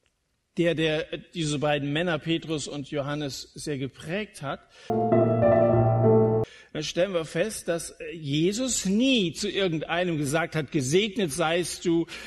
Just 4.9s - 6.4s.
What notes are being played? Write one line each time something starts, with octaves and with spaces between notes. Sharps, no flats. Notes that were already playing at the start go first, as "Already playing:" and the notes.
Already playing: A#2 A3 F5
A#2 E5
A#1 D5
E5
D5
A#1
A3